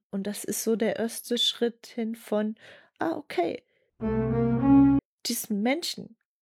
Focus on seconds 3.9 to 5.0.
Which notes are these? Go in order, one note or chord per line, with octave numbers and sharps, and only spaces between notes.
C2 C3 A3
A#3
C2 A#2 C#4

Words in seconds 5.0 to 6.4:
diesen Menschen